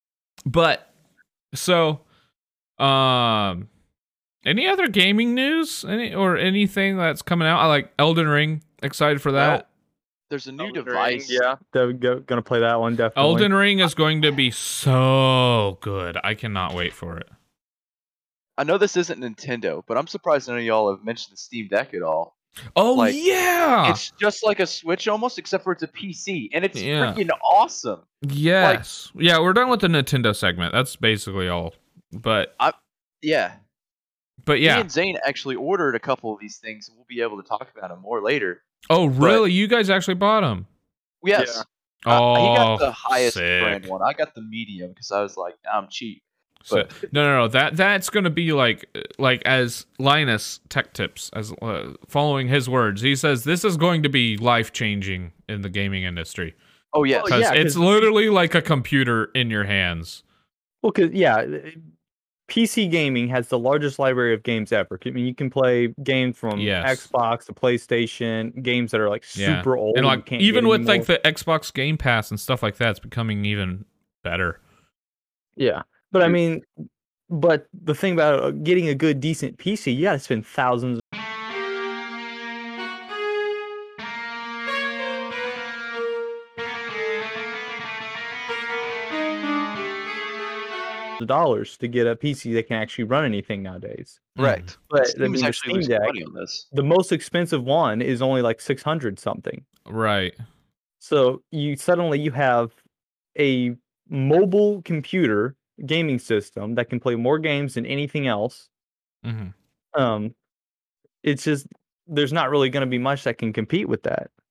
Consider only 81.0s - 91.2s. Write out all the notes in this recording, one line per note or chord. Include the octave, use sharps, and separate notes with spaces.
G#3
A3
A#3 G4
F#4
G#4
A3
A#3
C#5
C5
A#3 B4
B3
A#3
A#4
A#3 A#4
B3
A#3
G#3 A4
A3
A#3
B3
A#3
A#3
A3
A3
A#3
B3
A#3 A#4
B3
G#3
A3
G#3 D#4
D4
A3 G4
G#4
G#4
F#4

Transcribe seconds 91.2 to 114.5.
of dollars to get a PC that can actually run anything nowadays. Right. But I Steam mean, is the actually Steam Deck, money on this. the most expensive one is only like six hundred something. Right. So you suddenly you have a mobile computer gaming system that can play more games than anything else. hmm Um, it's just there's not really going to be much that can compete with that.